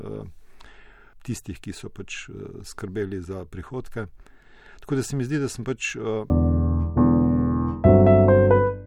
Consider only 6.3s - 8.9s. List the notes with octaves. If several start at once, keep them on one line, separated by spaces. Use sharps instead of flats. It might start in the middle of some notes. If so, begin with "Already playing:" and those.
Already playing: E1 E2 D3 D5
E1 E2 D3
G1 G2 F#3 C4 E5
E5
C5
B4